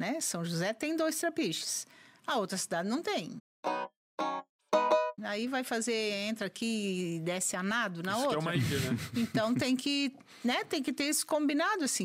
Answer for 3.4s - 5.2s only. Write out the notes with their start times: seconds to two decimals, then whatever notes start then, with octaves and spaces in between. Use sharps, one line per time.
3.64 D#3 F#3 B3 D#4
4.19 D#3 F#3 C#4
4.73 G#3 B3 D#4 B4 D#5
4.91 B4 D#5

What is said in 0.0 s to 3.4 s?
né? São José tem dois trapiches. A outra cidade não tem.